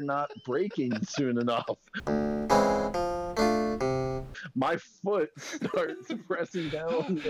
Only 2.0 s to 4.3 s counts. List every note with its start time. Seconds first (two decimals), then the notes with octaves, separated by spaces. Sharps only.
2.07 D2
2.50 C#3 E3 G#3 C4
2.94 F3
3.37 A3 D4 F4
3.81 C3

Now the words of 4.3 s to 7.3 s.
my foot starts pressing down the